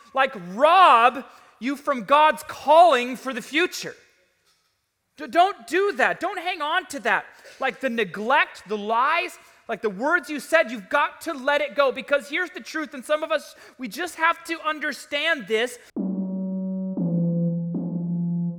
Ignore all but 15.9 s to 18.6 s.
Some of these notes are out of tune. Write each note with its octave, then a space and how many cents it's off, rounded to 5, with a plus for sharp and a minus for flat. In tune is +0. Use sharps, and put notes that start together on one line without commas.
F#3 +35
F3 -45
F3 -25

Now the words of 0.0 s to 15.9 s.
like rob you from God's calling for the future. Don't do that. Don't hang on to that. Like the neglect, the lies, like the words you said, you've got to let it go because here's the truth. And some of us, we just have to understand this.